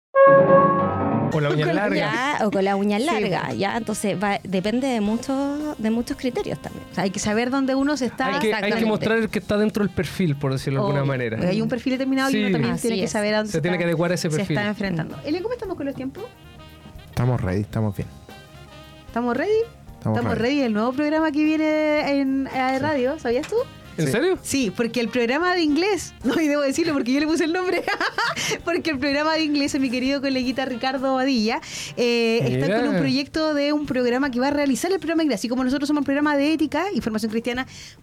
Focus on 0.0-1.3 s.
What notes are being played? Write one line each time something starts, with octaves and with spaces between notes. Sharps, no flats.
C#5
D3 F3
E3 G3
D3 F3 C#5
G2
G2
A2 C#3
A#2 D3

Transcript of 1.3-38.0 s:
con la uña larga. Ya, o con la uña Sí, larga, pues. ya, entonces va, depende de muchos, de muchos criterios también. O sea, hay que saber dónde uno se está... Hay que, hay que mostrar que está dentro del perfil, por decirlo de alguna manera. Hay un perfil determinado y uno también Así tiene que saber a dónde Se tiene que adecuar a ese Se perfil. está enfrentando. Elia, ¿cómo estamos con los tiempos? Estamos ready, estamos bien. ¿Estamos ready? Estamos ready. El nuevo programa que viene en radio, ¿sabías tú? ¿En Sí. serio? Sí, porque el programa de inglés, no, y debo decirlo porque yo le puse el nombre, porque el programa de inglés mi querido coleguita Ricardo Badilla eh, está con un proyecto de un programa que va a realizar el programa de inglés. Así como nosotros somos el programa de ética y formación cristiana